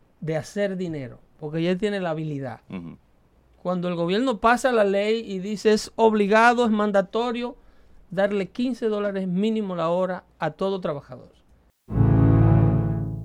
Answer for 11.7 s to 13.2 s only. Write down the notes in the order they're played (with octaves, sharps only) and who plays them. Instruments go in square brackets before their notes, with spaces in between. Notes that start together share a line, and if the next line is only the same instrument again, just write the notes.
[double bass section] A1 D2 A2 C#3 E3